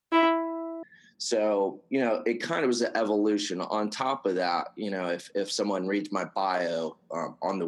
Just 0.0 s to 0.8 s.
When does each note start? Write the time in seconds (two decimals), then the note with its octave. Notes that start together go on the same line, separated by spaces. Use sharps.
0.12 E4